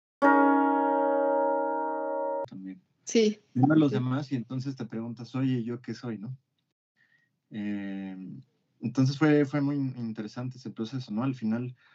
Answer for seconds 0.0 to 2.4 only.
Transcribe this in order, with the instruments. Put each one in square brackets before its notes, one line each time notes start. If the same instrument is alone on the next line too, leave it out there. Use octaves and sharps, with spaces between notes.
[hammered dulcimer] C#4 D#4 A#4